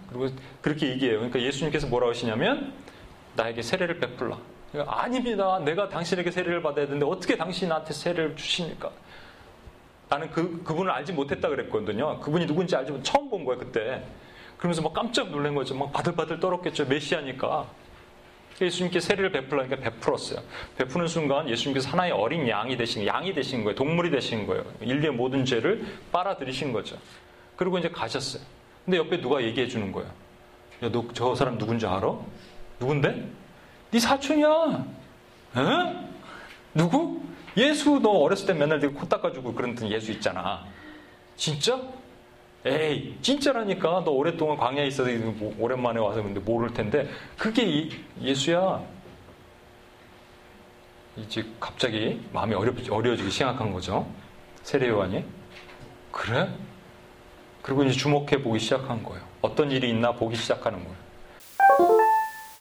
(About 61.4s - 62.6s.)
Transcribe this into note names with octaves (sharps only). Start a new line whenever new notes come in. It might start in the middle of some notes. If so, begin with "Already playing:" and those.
G5
C#5
F4
A4
A5